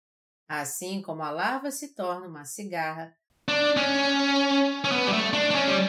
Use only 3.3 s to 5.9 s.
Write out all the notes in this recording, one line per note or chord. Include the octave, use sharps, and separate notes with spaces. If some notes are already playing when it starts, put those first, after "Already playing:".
D4
C#4
C#4
B3
G3
A3
D4
D4
C#4
G3